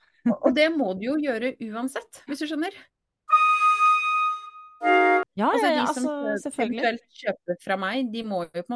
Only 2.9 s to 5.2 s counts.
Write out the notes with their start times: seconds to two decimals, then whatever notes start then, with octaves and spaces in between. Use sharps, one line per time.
3.31 D#6
4.84 D#4 F#4 G#4 A#4 D#5 F5